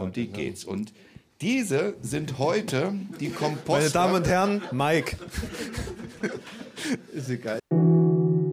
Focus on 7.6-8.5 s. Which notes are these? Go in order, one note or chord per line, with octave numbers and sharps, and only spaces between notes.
D3 E3 F#4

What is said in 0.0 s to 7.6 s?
Um die ja. geht's. Und diese sind heute die Komposter. Meine Damen und Herren, Mike. Ist egal.